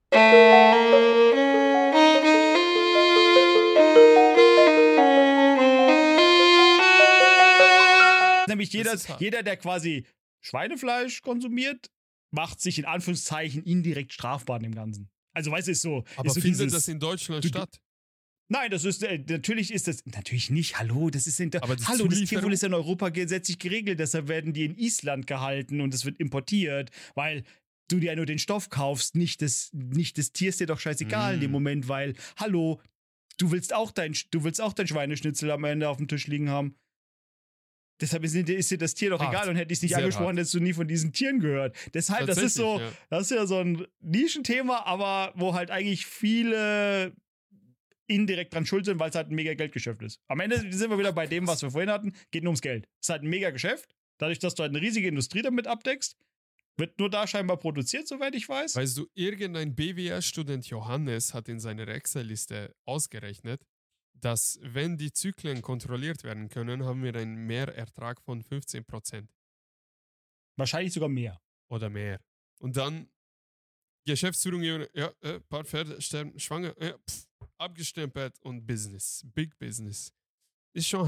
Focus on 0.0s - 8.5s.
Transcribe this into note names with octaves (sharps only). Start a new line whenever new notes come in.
A3 C#5
A#4
F#5
A#3 A#5
C#5
A#4
C#4 C#5
A4
F#5
D#4 A#5
C#5
D#4
A4
F4 C5
A4
D#5
A4
C5
A4
D#4 D#5
A#4
F#5
F4 A#4
D#5
D#4
A#4
C#4 F#5
C#5
A5
C4 C6
F#5
D#4
C#5
F4 D#5
C5
F#5
F#4 A5
D#5
C5
F#5
C#5
C6
F6
F#5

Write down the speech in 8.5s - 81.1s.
nämlich jeder, jeder, der quasi Schweinefleisch konsumiert, macht sich in Anführungszeichen indirekt strafbar in dem Ganzen. Also, weißt du, ist so. Aber ist so findet dieses, das in Deutschland du, statt? Nein, das ist äh, natürlich ist das natürlich nicht. Hallo, das ist in der, das Hallo, das Tierwohl ist in Europa gesetzlich geregelt, deshalb werden die in Island gehalten und es wird importiert, weil du dir ja nur den Stoff kaufst, nicht das nicht das Tier ist dir doch scheißegal mm. in dem mm. Moment, weil hallo, du willst auch dein du willst auch dein Schweineschnitzel am Ende auf dem Tisch liegen haben. Deshalb ist, ist dir das Tier doch hart. egal und hätte ich es nicht Sehr angesprochen, hart. hättest du nie von diesen Tieren gehört. Deshalb, das ist so, ja. das ist ja so ein Nischenthema, aber wo halt eigentlich viele indirekt dran schuld sind, weil es halt ein mega Geldgeschäft ist. Am Ende sind wir wieder bei dem, was wir vorhin hatten, geht nur ums Geld. Es ist halt ein mega Geschäft. Dadurch, dass du halt eine riesige Industrie damit abdeckst, wird nur da scheinbar produziert, soweit ich weiß. Weißt du, irgendein BWR-Student Johannes hat in seiner Excel-Liste ausgerechnet, dass wenn die Zyklen kontrolliert werden können, haben wir einen Mehrertrag von 15%. Wahrscheinlich sogar mehr. Oder mehr. Und dann Geschäftsführung, ja, äh, paar Pferde sterben, schwanger, ja, pff, abgestempelt und Business, Big Business. Ist schon